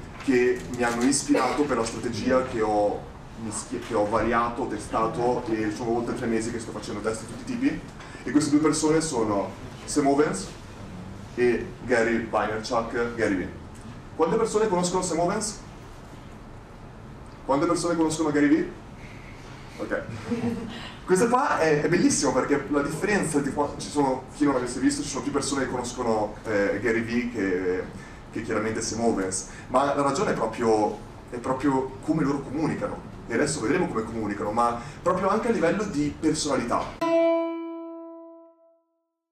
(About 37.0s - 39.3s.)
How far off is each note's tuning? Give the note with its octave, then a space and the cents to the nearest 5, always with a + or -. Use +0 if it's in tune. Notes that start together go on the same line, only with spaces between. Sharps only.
E4 +10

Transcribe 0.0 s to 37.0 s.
che mi hanno ispirato per la strategia che ho, che ho variato, testato e sono oltre tre mesi che sto facendo test di tutti i tipi e queste due persone sono Sam Owens e Gary Vaynerchuk, Gary Vee. Quante persone conoscono Sam Owens? Quante persone conoscono Gary Vee? Ok. Questo qua è, è, bellissimo perché la differenza di quando ci sono, chi non avesse visto, ci sono più persone che conoscono eh, Gary Vee che, che chiaramente Sam Owens, ma la ragione è proprio, è proprio come loro comunicano. E adesso vedremo come comunicano, ma proprio anche a livello di personalità.